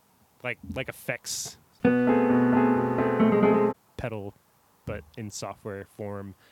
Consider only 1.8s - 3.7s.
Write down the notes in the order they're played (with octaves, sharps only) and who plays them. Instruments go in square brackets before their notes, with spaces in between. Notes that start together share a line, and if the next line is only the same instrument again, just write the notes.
[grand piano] B2 [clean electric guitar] B3
[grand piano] A3 C4 G#4
B2
A3 C4 G#4
B2
A3 C4 G#4
[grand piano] B2 [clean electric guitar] A3
[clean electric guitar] G#3
[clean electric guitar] G#3 [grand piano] A3 C4 G#4
[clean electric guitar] G#3